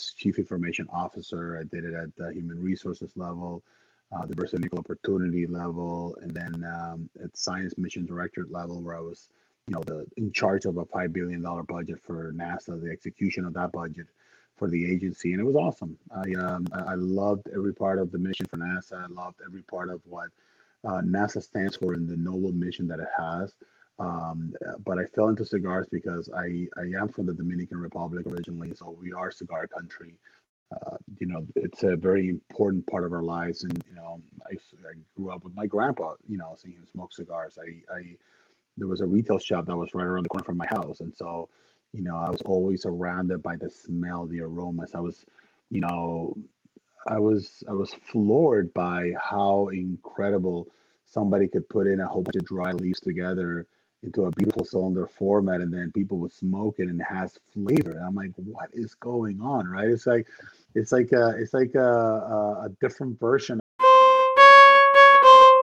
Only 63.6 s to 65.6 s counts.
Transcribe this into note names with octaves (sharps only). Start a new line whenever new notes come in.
C5
C#5
C#5
C5